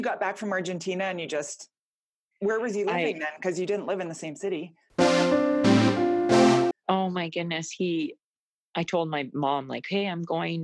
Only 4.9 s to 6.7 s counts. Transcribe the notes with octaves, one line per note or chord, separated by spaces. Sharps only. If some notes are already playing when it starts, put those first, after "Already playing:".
F3 C4 D4 F4
D4
A2 G3 C4
F4
C3 A3 C4 F4 G4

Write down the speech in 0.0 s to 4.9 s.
got back from Argentina and you just where was he I- living then? Because you didn't live in the same city.